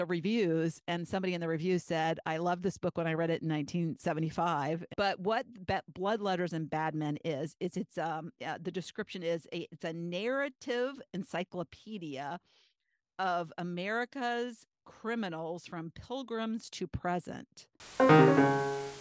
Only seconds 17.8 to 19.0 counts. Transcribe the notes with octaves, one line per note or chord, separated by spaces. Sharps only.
C4
D#3
C3
C#4
C#3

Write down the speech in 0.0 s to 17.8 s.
the reviews, and somebody in the review said, "I love this book when I read it in 1975." But what Blood Letters and Bad Men is, is it's um uh, the description is a it's a narrative encyclopedia of America's criminals from pilgrims to present.